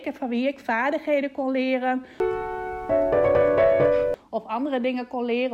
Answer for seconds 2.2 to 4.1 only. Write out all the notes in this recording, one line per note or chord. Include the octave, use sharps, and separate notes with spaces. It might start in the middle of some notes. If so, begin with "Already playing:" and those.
Already playing: F#4 A4
C#5 E5
B4 D5
C#5
B4 D5
C#5 E5
B4 D5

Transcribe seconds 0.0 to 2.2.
En van wie ik vaardigheden kon leren